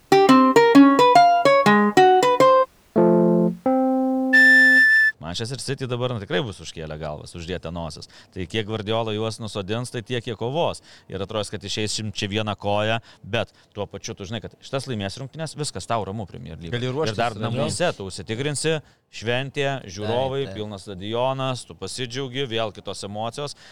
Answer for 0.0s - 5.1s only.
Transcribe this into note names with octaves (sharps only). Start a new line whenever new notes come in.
G4
C4
A#4
C#4
B4
F5
C#5
G#3
F#4
B4
C5
F3 A3
C4
A6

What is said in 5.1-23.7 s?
Manchester City dabar na, tikrai bus užkėlę galvas, uždėta nosis. Tai kiek Guardiola juos nusodins, tai tiek jie kovos. Ir atrodo, kad išeis čia vieną koją, bet tuo pačiu tu žinai, kad šitas laimės rungtynės, viskas tau ramu Premier League. Gali ruoštis, Ir dar namuose tu užsitikrinsi, šventė, žiūrovai, Taip, taip. pilnas stadionas, tu pasidžiaugi, vėl kitos emocijos.